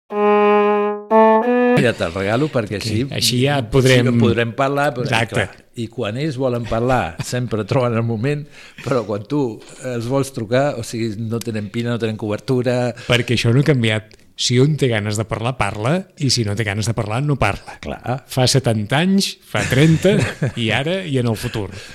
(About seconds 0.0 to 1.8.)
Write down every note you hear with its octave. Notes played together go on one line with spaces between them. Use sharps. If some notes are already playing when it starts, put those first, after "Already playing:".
G#3
A3
B3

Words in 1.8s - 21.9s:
Mira, te'l regalo perquè així, així ja podrem- sí podrem parlar. Però, Exacte. Clar, I quan ells volen parlar, sempre troben el moment, però quan tu els vols trucar, o sigui, no tenen pina, no tenen cobertura... Perquè això no ha canviat. Si un té ganes de parlar, parla, i si no té ganes de parlar, no parla. Clar, Fa 70 anys, fa 30, i ara i en el futur.